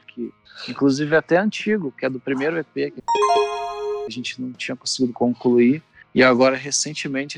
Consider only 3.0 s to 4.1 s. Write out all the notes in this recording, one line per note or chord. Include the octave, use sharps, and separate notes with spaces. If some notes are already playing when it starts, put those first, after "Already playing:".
A#5
G#4
C6
F5
G#4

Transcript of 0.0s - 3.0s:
que inclusive é até antigo, que é do primeiro EP que